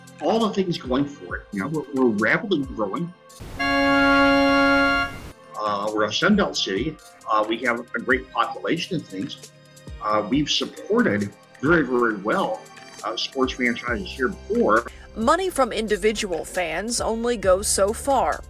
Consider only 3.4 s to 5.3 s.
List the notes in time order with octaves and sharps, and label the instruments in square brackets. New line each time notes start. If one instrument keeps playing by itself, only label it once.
[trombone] C#4 [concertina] C#5 F5 F6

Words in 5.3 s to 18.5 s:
Uh, we're a Sunbelt city. Uh, we have a great population and things. Uh, we've supported very, very well uh, sports franchises here before. Money from individual fans only goes so far.